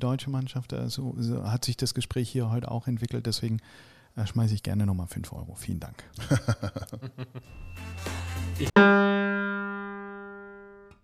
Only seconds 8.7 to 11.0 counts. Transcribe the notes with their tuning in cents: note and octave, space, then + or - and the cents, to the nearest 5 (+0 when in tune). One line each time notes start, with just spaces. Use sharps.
G3 +35